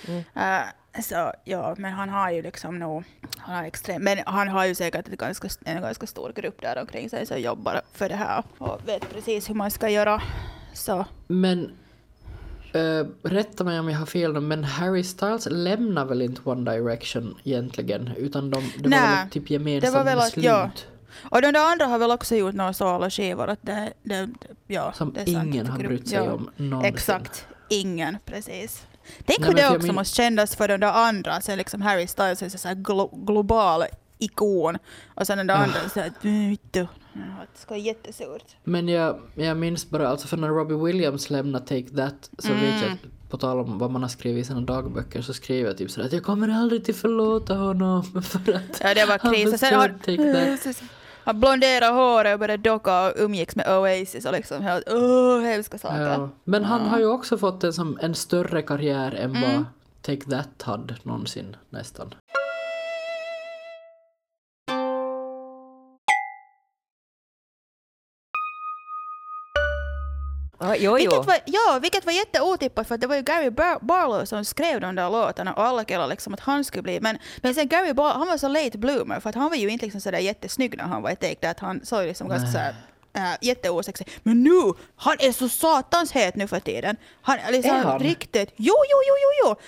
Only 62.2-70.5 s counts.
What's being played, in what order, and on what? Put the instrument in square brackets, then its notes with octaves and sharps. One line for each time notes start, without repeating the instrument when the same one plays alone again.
[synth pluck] C#5 F6 [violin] E5
[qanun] C4 G5 A5 D6
[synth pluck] G5 G#5 B6 C7
[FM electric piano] D#6
[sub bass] C#2 [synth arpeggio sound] D5 F#6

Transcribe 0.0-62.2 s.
Mm. Uh, så ja, men han har ju liksom nog, han har extrem, men han har ju säkert ett ganska, en ganska stor grupp där omkring sig som jobbar för det här och vet precis hur man ska göra. Så. Men Uh, rätta mig om jag har fel men Harry Styles lämnar väl inte One Direction egentligen? Utan de, det var väl typ gemensamt beslut? Ja. Och de där andra har väl också gjort några soloskivor. Att det, det, ja, Som det ingen har brytt sig ja, om någonsin. Exakt, ingen precis. Tänk hur det också min... måste kännas för de där andra. Sen liksom Harry Styles är så här glo global ikon. Och sen den där oh. andra så här, det ska vara jättesurt. Men jag, jag minns bara, alltså för när Robbie Williams lämnade Take That så mm. vet jag på tal om vad man har skrivit i sina dagböcker så skriver jag typ sådär att jag kommer aldrig till förlåta honom för att Ja, det var kris. Och sen har, förstörde Take That. han blonderade håret och började docka och umgicks med Oasis och liksom helt oh, hemska saker. Ja. Men han har ju också fått en, som, en större karriär än Mm. vad Take That hade någonsin nästan.